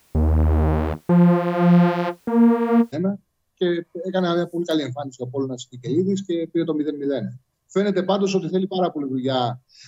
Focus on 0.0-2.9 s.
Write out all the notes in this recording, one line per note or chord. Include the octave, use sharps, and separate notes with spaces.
D#2
F3
A#3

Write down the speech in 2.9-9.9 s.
0-1 και έκανε μια πολύ καλή εμφάνιση ο Απόλλωνα Νικελίδη και πήρε το 0-0. Φαίνεται πάντως ότι θέλει πάρα πολύ δουλειά